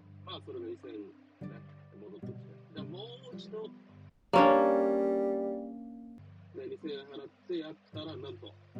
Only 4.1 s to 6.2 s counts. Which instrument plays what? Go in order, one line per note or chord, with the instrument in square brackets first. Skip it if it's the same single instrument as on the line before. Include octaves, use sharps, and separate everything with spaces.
[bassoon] G3 [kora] A#3 C#4 D4